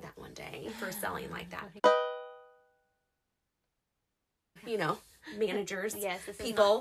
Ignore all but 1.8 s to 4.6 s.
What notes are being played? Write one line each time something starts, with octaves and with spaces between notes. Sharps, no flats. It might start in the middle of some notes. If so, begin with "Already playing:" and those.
B4 D#5 G5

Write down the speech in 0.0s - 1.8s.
that one day for selling like that.